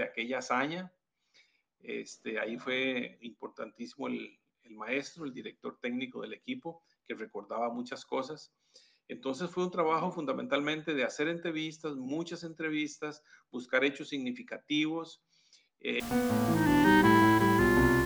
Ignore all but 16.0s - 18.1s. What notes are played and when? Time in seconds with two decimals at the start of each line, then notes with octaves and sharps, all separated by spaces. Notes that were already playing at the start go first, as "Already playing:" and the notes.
Already playing: A#3
16.11 B3
16.30 A2
16.48 E3
16.55 D#4
16.66 B1 D4
16.85 G3 D#4
17.03 A2 E4
17.22 A2
17.40 G3 E4
17.59 B1 F4
17.77 C2